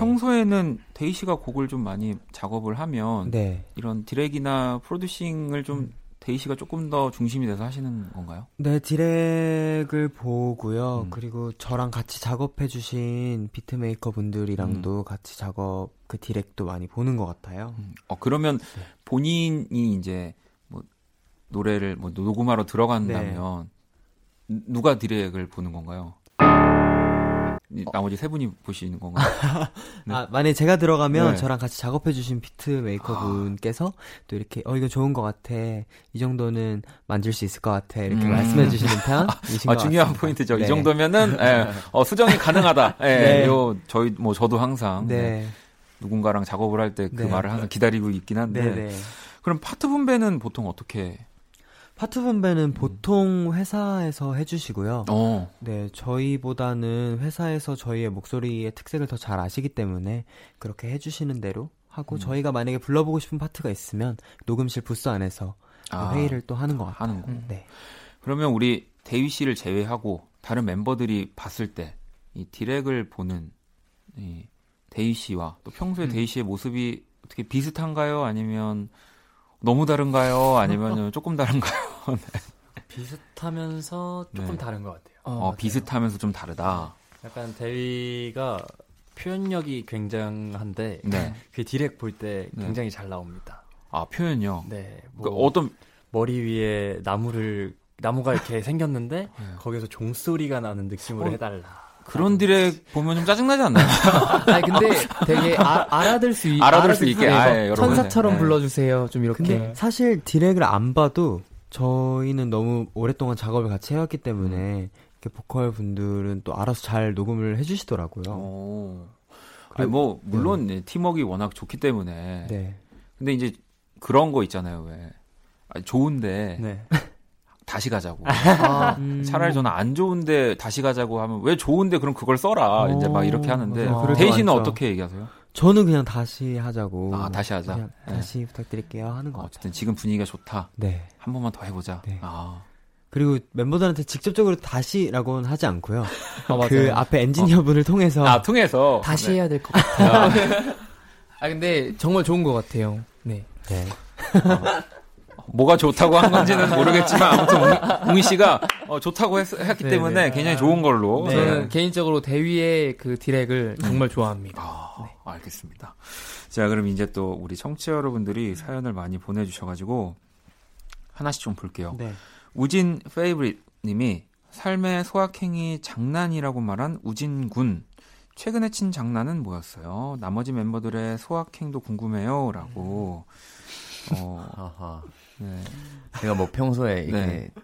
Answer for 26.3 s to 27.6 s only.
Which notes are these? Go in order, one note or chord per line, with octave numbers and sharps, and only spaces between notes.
D1 D3 D#6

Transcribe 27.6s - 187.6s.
이 나머지 세 분이 보시는 건가요? 네. 아, 만약에 제가 들어가면 네. 저랑 같이 작업해주신 beat maker 분께서 또 이렇게, 어, 이거 좋은 것 같아. 이 정도는 만질 수 있을 것 같아. 이렇게 음. 말씀해주시는 편이신 아, 것 중요한 같습니다. 포인트죠. 이 네. 정도면은 예, 어, 수정이 가능하다. 예, 네. 요 저희 뭐 저도 항상 네, 네. 누군가랑 작업을 할 때 그 네. 말을 항상 기다리고 있긴 한데. 그럼 파트 분배는 보통 어떻게? 파트 분배는 보통 회사에서 해주시고요. 어, 네, 저희보다는 회사에서 저희의 목소리의 특색을 더 잘 아시기 때문에 그렇게 해주시는 대로 하고 음. 저희가 만약에 불러보고 싶은 파트가 있으면 녹음실 부스 안에서 아, 회의를 또 하는 것 같아요. 하는 거. 네. 그러면 우리 대휘 씨를 제외하고 다른 멤버들이 봤을 때 이 디렉을 보는 이 대휘 씨와 또 평소에 음. 대휘 씨의 모습이 어떻게 비슷한가요? 아니면 너무 다른가요? 아니면 조금 다른가요? 비슷하면서 조금 네. 다른 것 같아요. 어, 비슷하면서 좀 다르다. 약간 대휘가 표현력이 굉장한데 네. 그 디렉 볼때 네. 굉장히 잘 나옵니다. 아 표현력. 네, 그뭐 어떤 머리 위에 나무를 나무가 이렇게 생겼는데 네. 거기서 종소리가 나는 느낌으로 어, 해달라. 그런 디렉 보면 좀 짜증나지 않나요? 아니 근데 되게 아, 알아들 수 있, 알아들 수 있게, 네, 아, 뭐 예, 여러분. 천사처럼 네. 불러주세요. 좀 이렇게. 근데 사실 디렉을 안 봐도 저희는 너무 오랫동안 작업을 같이 해왔기 때문에 음. 이렇게 보컬 분들은 또 알아서 잘 녹음을 해주시더라고요. 오. 아니 뭐 물론 네, 팀워크가 워낙 좋기 때문에. 네. 근데 이제 그런 거 있잖아요. 왜 아니, 좋은데 네. 다시 가자고. 아, 음. 차라리 저는 안 좋은데 다시 가자고 하면 왜 좋은데 그럼 그걸 써라. 오, 이제 막 이렇게 하는데 씨는 많죠. 어떻게 얘기하세요? 저는 그냥 다시 하자고. 아 다시 하자. 그냥 네. 다시 부탁드릴게요 하는 거. 어쨌든 지금 분위기가 좋다. 네. 한 번만 더 해보자. 네. 아. 그리고 멤버들한테 직접적으로 다시라고는 하지 않고요. 아, 맞아요. 그 앞에 엔지니어분을 통해서 아 통해서 다시 네. 해야 될 것 같아요. 아 근데 정말 좋은 것 같아요. 네. 네. 뭐가 좋다고 한 건지는 모르겠지만 아무튼 웅- 웅이 씨가 어, 좋다고 했, 기 네, 때문에 네. 굉장히 좋은 걸로. 저는 네. 개인적으로 대위의 그 디렉을 정말 좋아합니다. 아, 알겠습니다. 자, 그럼 이제 또 우리 청취자 여러분들이 사연을 많이 보내주셔가지고 하나씩 좀 볼게요. 네. 우진 페이브릿 님이 삶의 소확행이 장난이라고 말한 우진 군. 최근에 친 장난은 뭐였어요? 나머지 멤버들의 소확행도 궁금해요. 라고. 어. 네. 제가 뭐 평소에 이렇게 네.